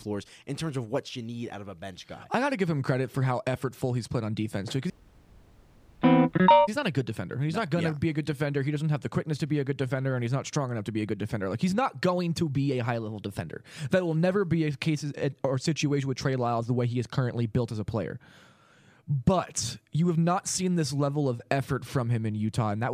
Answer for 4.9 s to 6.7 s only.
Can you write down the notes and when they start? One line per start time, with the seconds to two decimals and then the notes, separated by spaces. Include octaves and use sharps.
6.03 E3 B3 C4
6.35 E3 F#3
6.48 D5 A#5